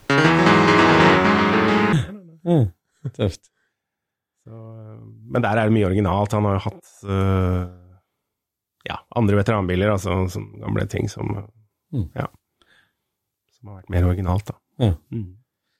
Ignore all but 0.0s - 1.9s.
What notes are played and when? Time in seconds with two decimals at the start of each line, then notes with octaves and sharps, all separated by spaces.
0.10 C#3
0.18 D#3
0.24 E2 E3
0.39 F#3
0.46 G#2 G#3
0.67 G#2 G#3
0.78 E2 E3
0.89 D#2 D#3
1.00 F#2 F#3
1.06 E3
1.10 F#2 F#3
1.24 G#2 G#3
1.38 G#2 G#3
1.53 A2 A3
1.68 G#3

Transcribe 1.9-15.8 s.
ja. Tøft. Så, øh, men der er det mye originalt. Han har jo hatt uh, ja, andre veteranbiler, altså som gamle ting som Mm. ja, som har vært mer originalt, da. Ja. Mm.